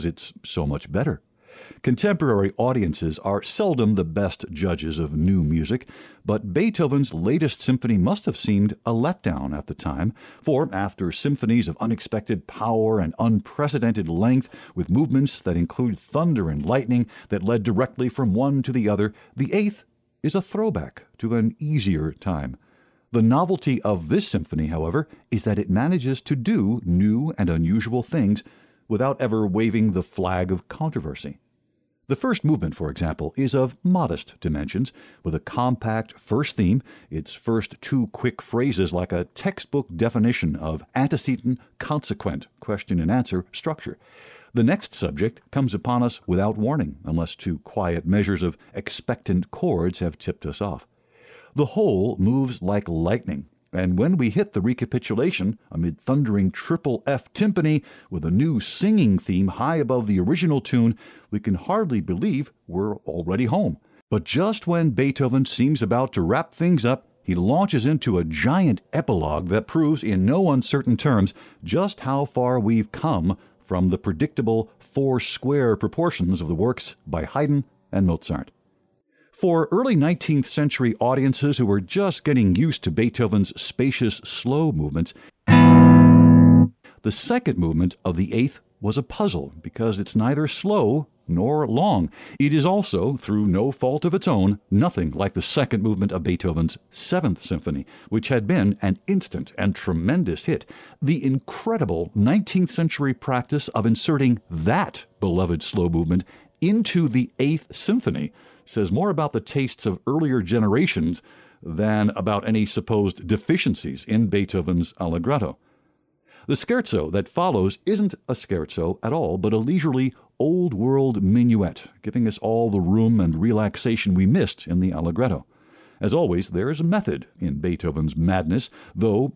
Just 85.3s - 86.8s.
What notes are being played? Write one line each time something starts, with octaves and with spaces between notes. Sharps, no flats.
G#2 E3 B3